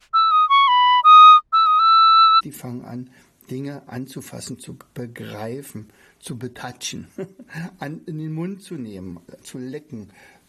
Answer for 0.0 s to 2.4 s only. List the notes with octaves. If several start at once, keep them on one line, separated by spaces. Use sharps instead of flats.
E6
D#6
C#6
B5
D#6
E6
D#6
E6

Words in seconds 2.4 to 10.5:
die fangen an, Dinge anzufassen, zu begreifen, zu betatschen, an, in den Mund zu nehmen, zu lecken,